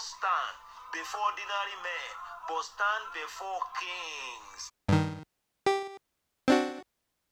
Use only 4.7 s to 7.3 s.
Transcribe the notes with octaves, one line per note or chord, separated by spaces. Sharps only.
G2 D#3
G4
C4 D4 F#4